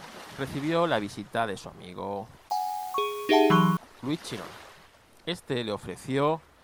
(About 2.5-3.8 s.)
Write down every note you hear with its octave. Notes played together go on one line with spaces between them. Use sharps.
F#5 G#5
G#4 C#6
D#4 G4 G#4 E5 F#5 A5
E3 F#3 C6 C#6 G7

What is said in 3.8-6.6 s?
Luis Chirón. Este le ofreció